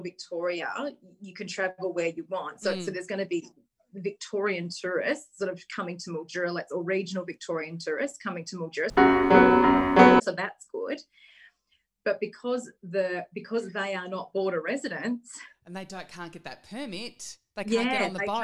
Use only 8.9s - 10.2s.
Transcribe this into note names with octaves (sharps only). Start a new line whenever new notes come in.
F#2 F#4
F#3 B3
F#2
F#3 B3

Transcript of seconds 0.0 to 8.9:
Victoria, you can travel where you want. So, Mm. so there's going to be Victorian tourists sort of coming to Mildura, let's, or regional Victorian tourists coming to Mildura.